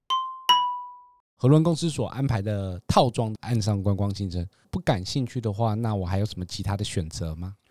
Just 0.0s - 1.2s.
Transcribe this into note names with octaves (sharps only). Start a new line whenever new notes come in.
C6
B5